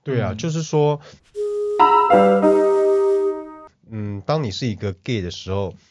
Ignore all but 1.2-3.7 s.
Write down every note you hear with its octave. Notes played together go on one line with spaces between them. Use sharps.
G#4
A#5 B5 E6
G3 B4 F5
D#4 G4